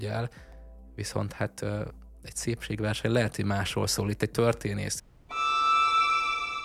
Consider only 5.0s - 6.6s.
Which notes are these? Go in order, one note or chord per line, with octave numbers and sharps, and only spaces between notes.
D6 E6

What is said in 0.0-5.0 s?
el. Viszont hát egy szépségverseny lehet, hogy másról szól. Itt egy történészt